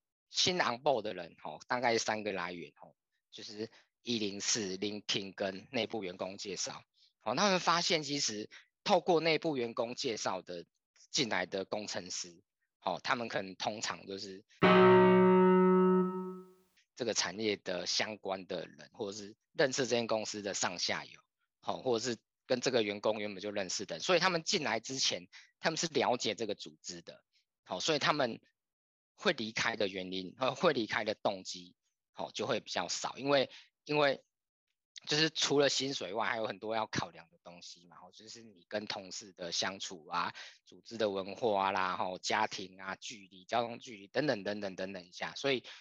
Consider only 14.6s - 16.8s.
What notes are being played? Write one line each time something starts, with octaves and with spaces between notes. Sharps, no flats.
F#3 F#4 D#5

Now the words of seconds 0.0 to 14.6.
新 on board 的人，哦，大概三个来源，哦，就是 一零四、LinkedIn 跟内部员工介绍。好，他们发现其实透过内部员工介绍的进来的工程师，好，他们可能通常就是